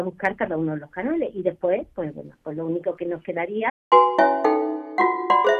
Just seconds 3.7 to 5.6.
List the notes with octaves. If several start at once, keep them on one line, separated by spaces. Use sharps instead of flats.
F#4 B4 G#5 C6
C#4 E4 C#5 E5 G#5
D#4 A4 G5
F4 F#4 F#5
D5 F#5 B5 C6
G#4 C5 E5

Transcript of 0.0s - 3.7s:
a buscar cada uno de los canales y después, pues bueno, pues lo único que nos quedaría,